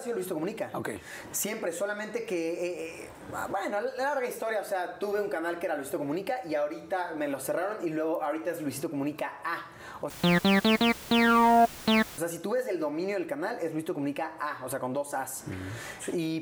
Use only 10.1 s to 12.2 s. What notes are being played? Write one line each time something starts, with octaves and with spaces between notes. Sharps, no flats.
F3
G3
A3
A#3
A#3
A3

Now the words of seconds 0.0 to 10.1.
sido Luisito Comunica. Ok. Siempre, solamente que, eh, eh, bueno, larga historia, o sea, tuve un canal que era Luisito Comunica y ahorita me lo cerraron y luego ahorita es Luisito Comunica A. O